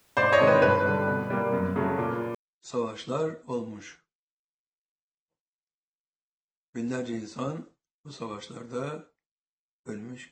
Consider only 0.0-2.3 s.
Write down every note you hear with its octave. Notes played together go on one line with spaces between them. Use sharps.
G#2 C5 D5
C#5 D#5
D#3 G#3 C4
B4
G2 B4
D3 G3
B2
G3 A#3
F#2
C#3 F#3 A3
A#2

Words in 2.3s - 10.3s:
savaşlar olmuş. Binlerce insan bu savaşlarda ölmüş